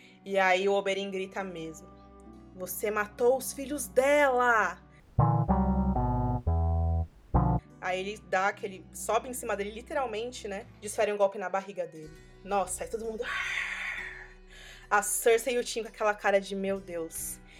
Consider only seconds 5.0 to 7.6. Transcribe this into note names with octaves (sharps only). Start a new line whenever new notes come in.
A#2 D3 E3
C2 F#3 G3
G#1 B2
E2
B1 B2 D3 F3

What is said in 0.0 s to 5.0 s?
E aí o Oberyn grita mesmo. Você matou os filhos dela!